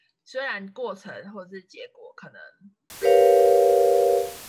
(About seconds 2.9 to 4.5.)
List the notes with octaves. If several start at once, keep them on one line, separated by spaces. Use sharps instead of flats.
G4 A#4 B4 C#5 F5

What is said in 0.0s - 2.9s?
虽然过程或者是结果可能